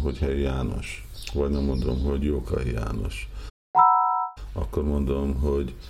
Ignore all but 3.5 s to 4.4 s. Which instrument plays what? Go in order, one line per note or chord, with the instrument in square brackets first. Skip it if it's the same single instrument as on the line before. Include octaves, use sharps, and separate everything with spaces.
[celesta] F#5 A#5 B5 E6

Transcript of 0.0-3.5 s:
hogy Hely János, vagy nem mondom, hogy Jókai János.